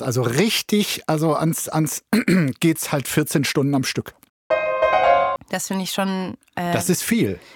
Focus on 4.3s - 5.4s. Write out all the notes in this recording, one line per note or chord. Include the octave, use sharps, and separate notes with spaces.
C5 D#5
C5 D#5
D#5 F#5
C#5 F5